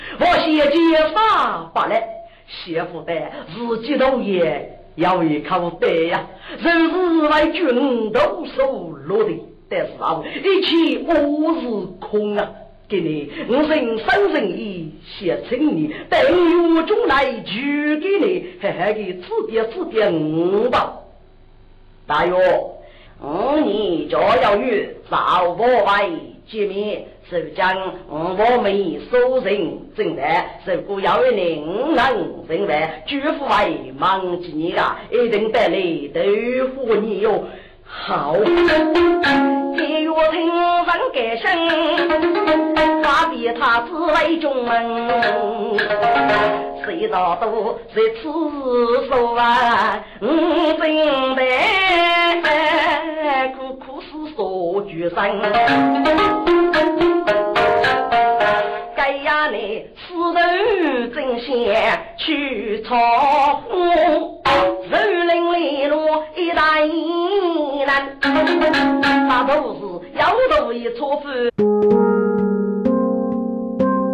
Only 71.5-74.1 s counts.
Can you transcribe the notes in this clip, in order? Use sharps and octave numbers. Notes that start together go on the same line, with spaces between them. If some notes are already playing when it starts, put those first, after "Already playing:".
G#3 G#4
G#4
G3 A#3 A#4
G3
A#3 C4 C5
A#3
G3 C4 C5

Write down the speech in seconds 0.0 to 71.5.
我先介绍罢了，媳妇的自己都也要一口袋呀，人是为君都手落的，但是啊，一切我是空啊。给你，我人生人意写请你，等月中来举给你，嘿嘿的指点指点我吧。大约五年就要与赵伯外见面，是将我们所人正来，如果要与您能正来，举夫为忙几年啊，一定带来豆腐你哟。好，天月听闻改声，话比他自为中门，谁道都在此手啊？五分白，苦苦思说句声。该呀，你四头正线去操虎，手领利落一大一难，那都是要头一撮夫